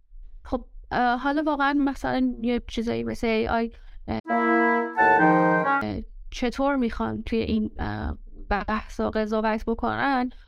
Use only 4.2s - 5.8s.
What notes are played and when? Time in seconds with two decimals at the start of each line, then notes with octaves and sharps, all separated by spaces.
4.28 A#3 E4
4.98 D#2 A2 F#5 A5
5.19 G#2 D#3 F3 D#4 C5 G5
5.64 C#4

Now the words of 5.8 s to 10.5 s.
چطور می‌خوان توی این بحث و قضاوت بکنن؟